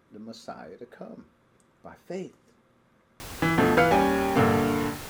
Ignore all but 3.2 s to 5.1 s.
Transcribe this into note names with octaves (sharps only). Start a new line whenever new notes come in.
E3
D2 B2 F3 A3
E3 B4 F5 F6 C#7
D#2 G3 C#4 G#5
A#1 G2 D3 A#3